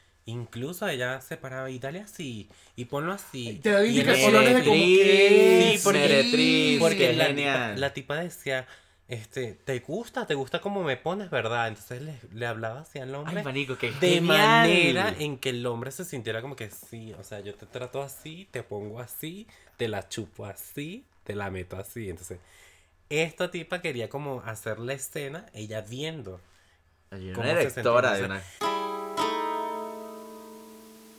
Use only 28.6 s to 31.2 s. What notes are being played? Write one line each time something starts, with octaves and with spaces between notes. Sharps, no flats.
G3 E4 G#4
A3 D#4 E4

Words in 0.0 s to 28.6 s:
incluso ella se paraba y dale así, y ponlo así. Te da y él indicaciones de así. como que... Sí, porque- Meretriz, Porque la tipa, la tipa decía, este, ¿te gusta? ¿Te gusta cómo me pones, verdad? Entonces le, le hablaba así al hombre. Ay, marico, qué de genial. manera en que el hombre se sintiera como que sí, o sea, yo te trato así, te pongo así, te la chupo así, te la meto así. Entonces, esta tipa quería como hacer la escena, ella viendo. Hay ¿Cómo una directora de una...